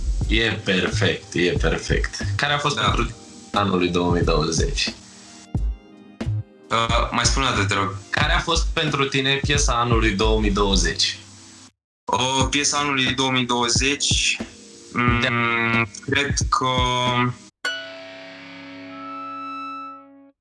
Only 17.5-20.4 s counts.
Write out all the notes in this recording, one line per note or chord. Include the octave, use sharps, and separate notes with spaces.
C#4 E5 F#6
E6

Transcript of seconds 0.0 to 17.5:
E perfect, e perfect. Care a fost Da. pentru anul lui 2020? Uh, mai spune o dată, te rog. Care a fost pentru tine piesa anului 2020? O piesa anului 2020, mm, cred că...